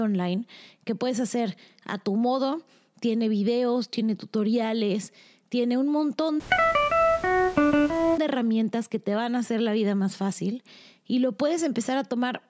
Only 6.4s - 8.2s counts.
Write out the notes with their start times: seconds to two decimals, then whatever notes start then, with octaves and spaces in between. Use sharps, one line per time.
6.52 F#5
6.59 E5
6.75 D5
6.91 E5
7.24 F#4
7.57 D4
7.73 D4
7.90 E4